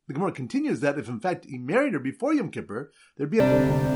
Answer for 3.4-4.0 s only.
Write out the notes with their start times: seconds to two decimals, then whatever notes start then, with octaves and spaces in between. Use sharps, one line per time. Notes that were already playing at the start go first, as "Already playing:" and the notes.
Already playing: C3 G3 D4 G4 D5
3.51 D3
3.69 C3